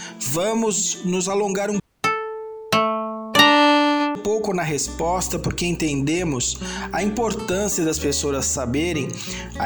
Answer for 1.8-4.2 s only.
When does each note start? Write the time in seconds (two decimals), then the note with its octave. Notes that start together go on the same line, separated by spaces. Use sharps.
2.04 A4
2.72 A3
3.35 D4 D5 A#5